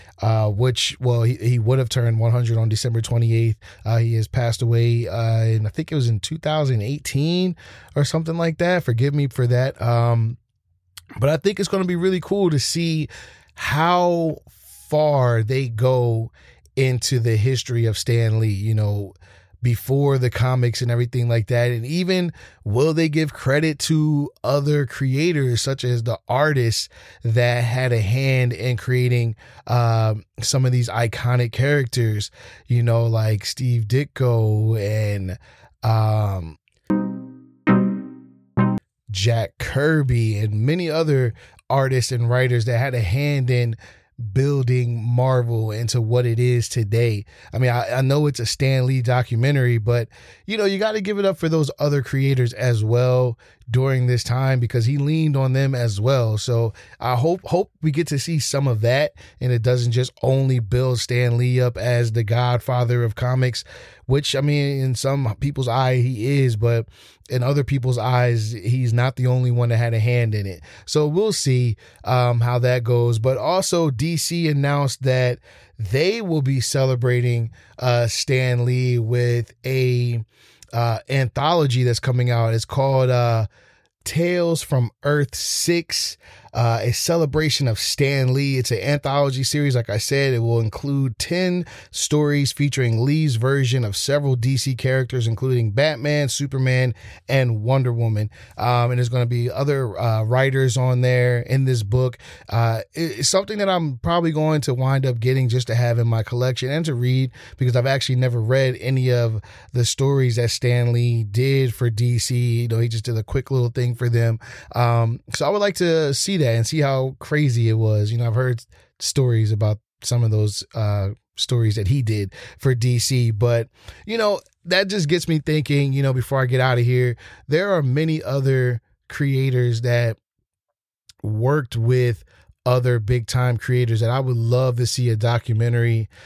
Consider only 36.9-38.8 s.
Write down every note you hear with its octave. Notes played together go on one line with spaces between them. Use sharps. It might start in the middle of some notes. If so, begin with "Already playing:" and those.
Already playing: B2 G3 C4 D#4
B2 G3 C4 D#4
B2 G3 C4 D#4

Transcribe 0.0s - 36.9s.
uh, which, well, he, he would have turned 100 on December 28th. Uh, he has passed away, uh, and I think it was in 2018 or something like that. Forgive me for that. Um, but I think it's going to be really cool to see how far they go into the history of Stan Lee. You know, before the comics and everything like that? And even will they give credit to other creators, such as the artists that had a hand in creating um, some of these iconic characters, you know, like Steve Ditko and um,